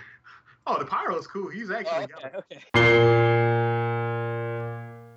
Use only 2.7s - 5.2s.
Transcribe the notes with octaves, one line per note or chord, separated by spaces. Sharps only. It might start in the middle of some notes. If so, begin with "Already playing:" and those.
A#2 C7 G7